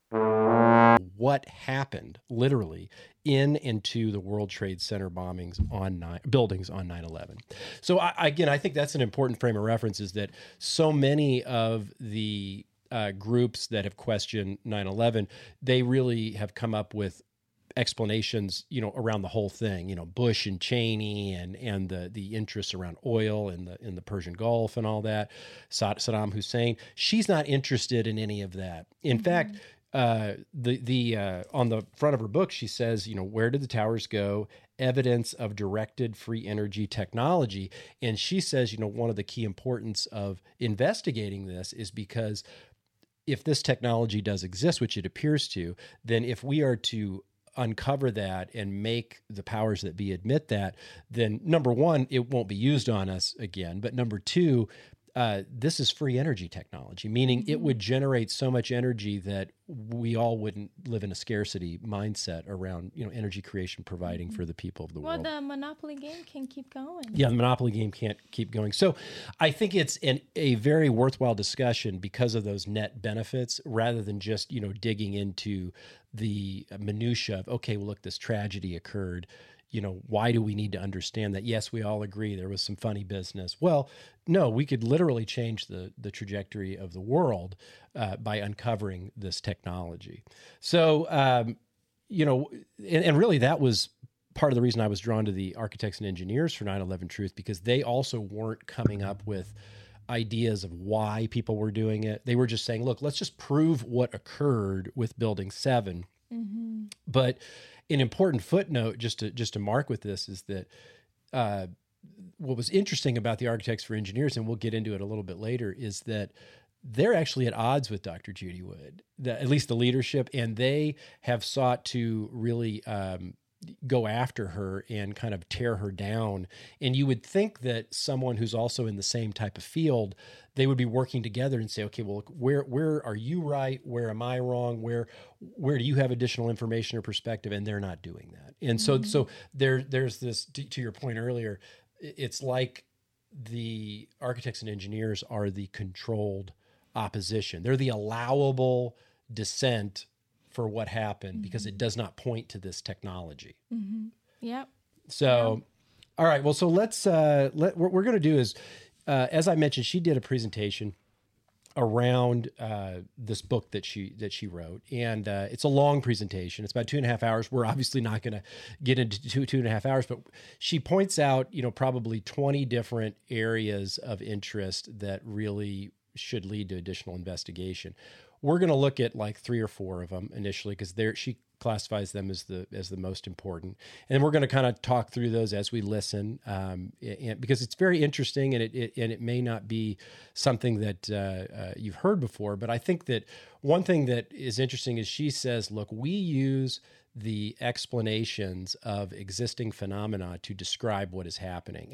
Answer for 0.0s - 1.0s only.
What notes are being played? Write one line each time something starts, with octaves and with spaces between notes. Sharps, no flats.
A2
A#2